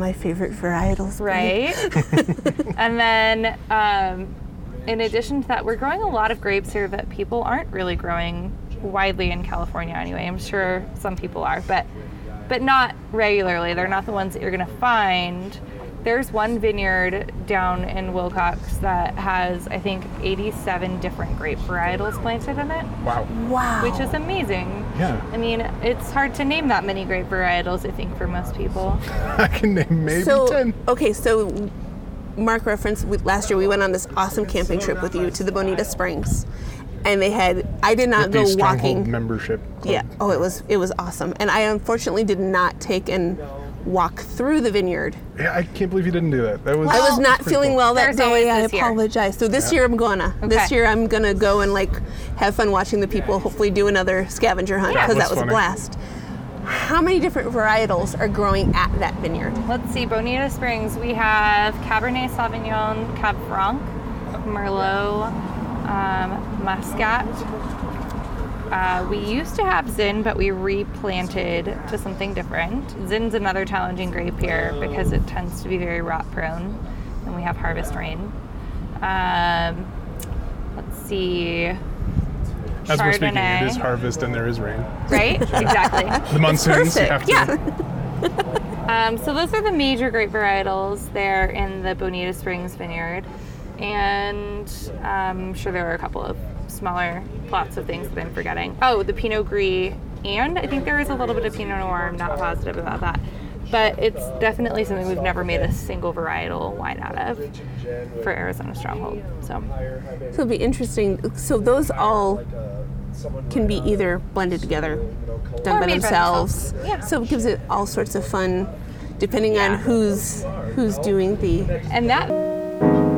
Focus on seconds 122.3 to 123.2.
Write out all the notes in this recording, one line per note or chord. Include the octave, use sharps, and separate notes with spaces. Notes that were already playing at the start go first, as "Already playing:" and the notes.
Already playing: F#3 D#4 D#5
F2 D#3 G#3 B3